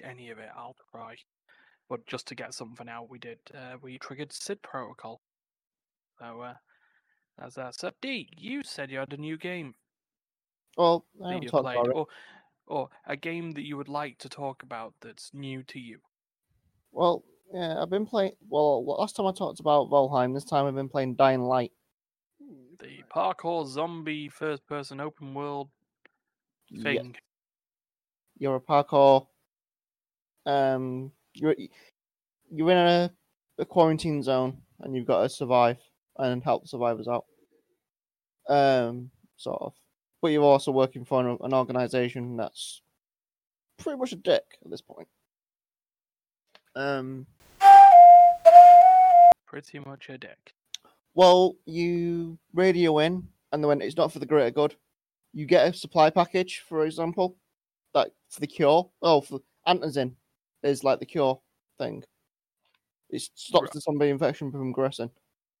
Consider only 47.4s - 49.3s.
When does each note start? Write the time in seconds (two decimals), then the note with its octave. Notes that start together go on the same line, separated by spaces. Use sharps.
47.62 G5
47.92 F5
48.45 E5
48.52 F5
48.82 F#5
49.11 F5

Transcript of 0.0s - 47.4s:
any of it, I'll try. But just to get something out, we did. Uh, we triggered SID protocol. So uh, that's that. So D, you said you had a new game Well, I haven't talked about it. or or a game that you would like to talk about that's new to you. Well, yeah, I've been playing. Well, last time I talked about Valheim, this time I've been playing Dying Light. The parkour zombie first-person open world Yeah, thing. you're a parkour. Um, you're you're in a, a quarantine zone, and you've got to survive and help the survivors out. Um, sort of. But you're also working for an, an organization that's pretty much a dick at this point. Um,